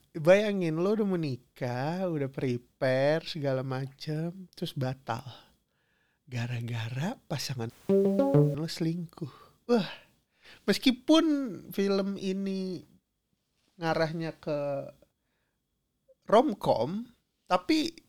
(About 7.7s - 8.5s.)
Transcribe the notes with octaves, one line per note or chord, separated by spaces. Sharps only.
G3
G3
C#4
D3